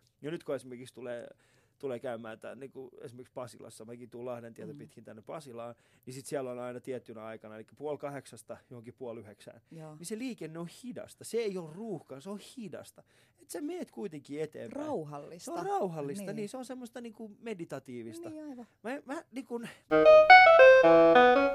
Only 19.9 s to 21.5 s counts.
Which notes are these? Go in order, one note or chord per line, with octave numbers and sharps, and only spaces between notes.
D#3
D#5
F#5
E5
C5
E3
B3
C#4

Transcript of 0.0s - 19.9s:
jo nyt kun esimerkiksi tulee, tulee käymään tää, niin kuin esimerkiksi Pasilassa, mäkin tuun Lahden tietä Mm. pitkin tänne Pasilaan, niin sit siellä on aina tiettynä aikana, eli puoli kahdeksasta johonkin puoli yhdeksään. Joo. Niin se liikenne on hidasta. Se ei ole ruuhkaa, se on hidasta. Et sä meet kuitenkin eteenpäin. Rauhallista. Se on rauhallista, niin, Niin. se on semmoista niin kuin meditatiivista. Niin aivan. Mä, mä, niin kun,